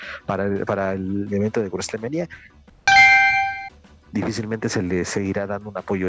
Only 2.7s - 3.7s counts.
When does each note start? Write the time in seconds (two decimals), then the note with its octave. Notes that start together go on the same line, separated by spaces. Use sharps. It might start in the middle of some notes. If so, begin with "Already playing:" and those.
2.88 G5
2.92 G6
2.96 C7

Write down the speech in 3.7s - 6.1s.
difícilmente se le seguirá dando un apoyo.